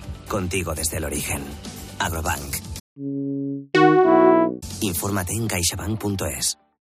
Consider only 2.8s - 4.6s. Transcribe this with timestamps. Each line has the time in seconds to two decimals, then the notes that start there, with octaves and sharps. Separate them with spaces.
2.98 C#3
3.75 D#3 F#4
4.05 B1 E4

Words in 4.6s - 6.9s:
Infórmate en caixabank.es.